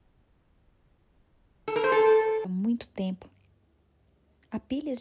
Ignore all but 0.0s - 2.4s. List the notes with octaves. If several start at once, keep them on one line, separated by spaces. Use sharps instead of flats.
A4
A#4
C5
A4